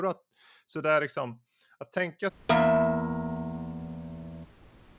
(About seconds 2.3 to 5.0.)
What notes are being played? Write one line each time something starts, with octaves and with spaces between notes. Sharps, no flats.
E2 A#3 E5